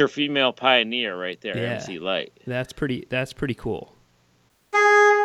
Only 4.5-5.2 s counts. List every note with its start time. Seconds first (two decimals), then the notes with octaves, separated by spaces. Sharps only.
4.74 G#4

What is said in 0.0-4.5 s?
your female pioneer right there, Yeah. MC Lyte. that's pretty. That's pretty cool.